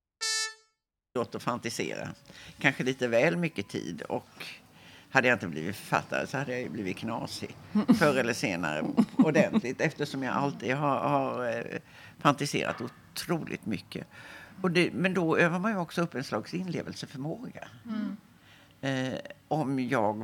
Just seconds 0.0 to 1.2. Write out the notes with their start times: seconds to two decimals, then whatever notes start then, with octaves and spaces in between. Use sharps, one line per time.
0.22 A4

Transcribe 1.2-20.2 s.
åt att fantisera. Kanske lite väl mycket tid. Och hade jag inte blivit författare så hade jag blivit knasig förr eller senare ordentligt eftersom jag alltid har, har eh, fantiserat otroligt mycket. Det, men då övar man ju också upp en slags inlevelseförmåga. Mm. Eh, om jag